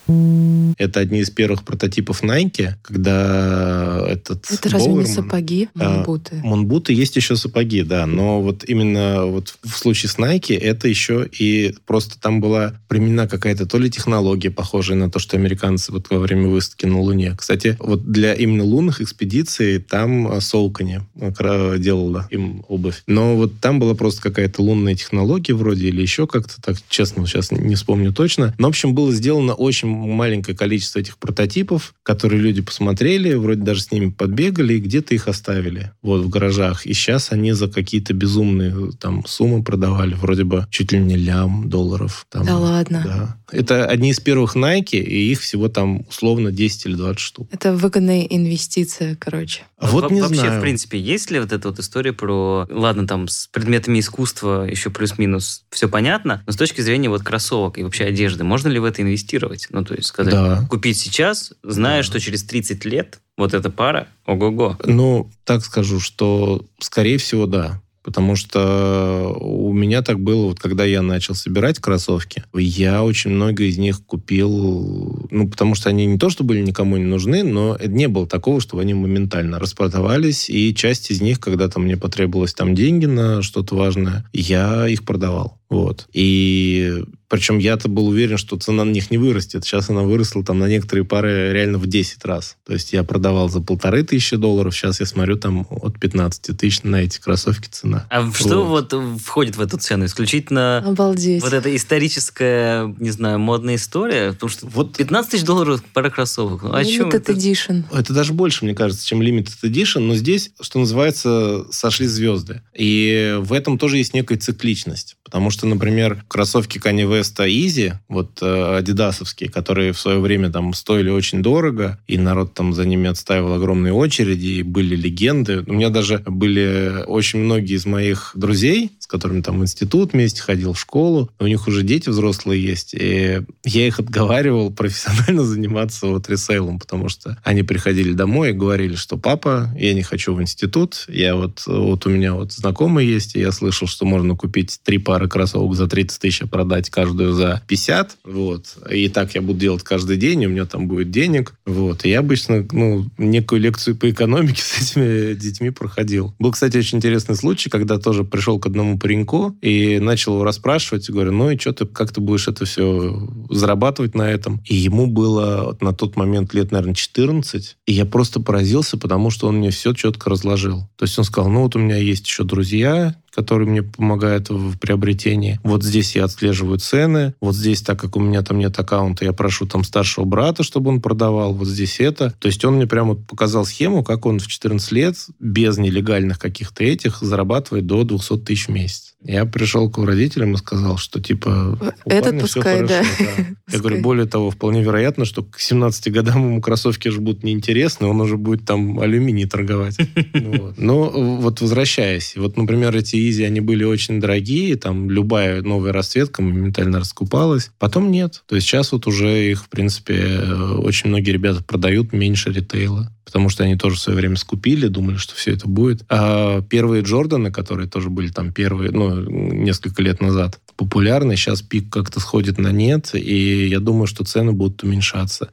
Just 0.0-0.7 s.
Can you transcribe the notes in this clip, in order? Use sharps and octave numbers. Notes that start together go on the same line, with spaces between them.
E3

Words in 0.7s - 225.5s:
Это одни из первых прототипов Nike, когда этот... Это разве не Боверман- сапоги, А, мунбуты? Мунбуты есть еще сапоги, да, но вот именно вот в случае с Nike это еще и просто там была применена какая-то то ли технология, похожая на то, что американцы вот во время выставки на Луне. Кстати, вот для именно лунных экспедиций там а, Солкани а, делала им обувь. Но вот там была просто какая-то лунная технология вроде или еще как-то так, честно, сейчас не вспомню точно. Но, в общем, было сделано очень маленькое количество этих прототипов, которые люди посмотрели, вроде даже с ними подбегали и где-то их оставили вот в гаражах. И сейчас они за какие-то безумные там суммы продавали, вроде бы чуть ли не лям долларов. Там, Да ладно. Да. Это одни из первых Nike, и их всего там условно 10 или 20 штук. Это выгодная инвестиция, короче. А вот Во- не Вообще, знаю. в принципе, есть ли вот эта вот история про... Ладно, там с предметами искусства еще плюс-минус все понятно, но с точки зрения вот кроссовок и вообще одежды, можно ли в это инвестировать? Ну, то есть сказать, Да. купить сейчас, зная, Да. что через 30 лет вот эта пара, ого-го. Ну, так скажу, что, скорее всего, да. Потому что у меня так было, вот когда я начал собирать кроссовки, я очень много из них купил, ну, потому что они не то, что были никому не нужны, но не было такого, чтобы они моментально распродавались, и часть из них, когда-то мне потребовалось там деньги на что-то важное, я их продавал. Вот. И причем я-то был уверен, что цена на них не вырастет. Сейчас она выросла там на некоторые пары реально в 10 раз. То есть я продавал за полторы тысячи долларов, сейчас я смотрю там от 15 тысяч на эти кроссовки цена. А что вот входит в эту цену? Исключительно Обалдеть. вот эта историческая, не знаю, модная история? Потому что Вот 15 тысяч долларов пара кроссовок. Ну, о чем Limited это? Edition. Это даже больше, мне кажется, чем Limited Edition, но здесь, что называется, сошли звезды. И в этом тоже есть некая цикличность. Потому что, например, кроссовки Kanye West Easy, вот э, адидасовские, которые в свое время там стоили очень дорого, и народ там за ними отстаивал огромные очереди, и были легенды. У меня даже были очень многие из моих друзей, которыми там в институт вместе ходил, в школу, у них уже дети взрослые есть, и я их отговаривал профессионально заниматься вот ресейлом, потому что они приходили домой и говорили, что папа, я не хочу в институт, я вот, вот у меня вот знакомый есть, и я слышал, что можно купить три пары кроссовок за 30 тысяч, а продать каждую за 50, вот, и так я буду делать каждый день, у меня там будет денег, вот, и я обычно, ну, некую лекцию по экономике с этими детьми проходил. Был, кстати, очень интересный случай, когда тоже пришел к одному пареньку и начал его расспрашивать, говорю, ну и что ты, как ты будешь это все зарабатывать на этом? И ему было вот на тот момент лет, наверное, 14, и я просто поразился, потому что он мне все четко разложил. То есть он сказал, ну вот у меня есть еще друзья, которые мне помогают в приобретении. Вот здесь я отслеживаю цены. Вот здесь, так как у меня там нет аккаунта, я прошу там старшего брата, чтобы он продавал. Вот здесь это. То есть он мне прямо показал схему, как он в 14 лет без нелегальных каких-то этих зарабатывает до 200 тысяч в месяц. Я пришел к родителям и сказал, что типа у Этот пускай, хорошо, да. Я Пускай. говорю, более того, вполне вероятно, что к 17 годам ему кроссовки же будут неинтересны, он уже будет там алюминий торговать. Ну. Но вот возвращаясь, вот, например, эти Изи, они были очень дорогие, там любая новая расцветка моментально раскупалась. Потом нет. То есть сейчас вот уже их, в принципе, э, очень многие ребята продают меньше ритейла. Потому что они тоже в свое время скупили, думали, что все это будет. А первые Джорданы, которые тоже были там первые, ну, несколько лет назад, популярны. Сейчас пик как-то сходит на нет, и я думаю, что цены будут уменьшаться.